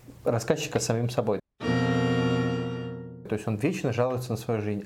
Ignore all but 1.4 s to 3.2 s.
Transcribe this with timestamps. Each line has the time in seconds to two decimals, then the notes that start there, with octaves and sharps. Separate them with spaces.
1.61 F2 B2 A#4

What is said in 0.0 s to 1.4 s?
рассказчика самим собой.